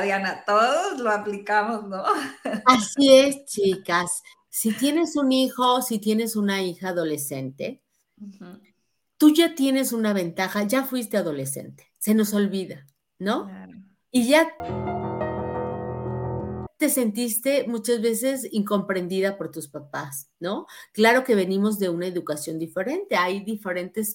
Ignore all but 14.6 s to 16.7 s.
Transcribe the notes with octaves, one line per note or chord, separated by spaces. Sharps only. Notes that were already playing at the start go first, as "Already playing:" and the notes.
Already playing: E2 F5
E1
E1 F5
E2
E2 D#5
E2
E2
E2
E1
E1
E2
E1